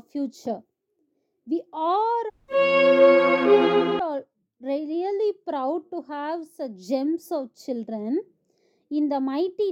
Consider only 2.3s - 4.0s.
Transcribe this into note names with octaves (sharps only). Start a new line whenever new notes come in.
F3 C4 C#5
C#5
G#4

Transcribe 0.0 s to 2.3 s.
future. We are